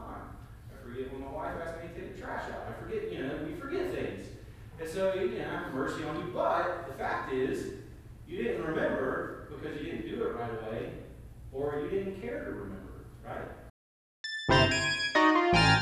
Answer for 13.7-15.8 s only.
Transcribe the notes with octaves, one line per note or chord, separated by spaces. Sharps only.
A6
G1 C3 E4 C5 A#5 A6
G#6 D7 D#7
D#4 F#4 D5 D#5
F4
A1 G5 G#5 A#5 F6 A6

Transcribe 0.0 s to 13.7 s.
time. I forget when my wife asks me to take the trash out. I forget, you know, we forget things. And so, you know, have mercy on you. But the fact is, you didn't remember because you didn't do it right away, care to remember, right?